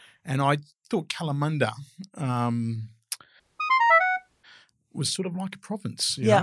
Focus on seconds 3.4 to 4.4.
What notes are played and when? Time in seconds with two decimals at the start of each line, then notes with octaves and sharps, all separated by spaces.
3.60 D#6
3.70 C6
3.80 A#5
3.90 E5
4.00 F#5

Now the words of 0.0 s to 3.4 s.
and I thought Kalamunda um,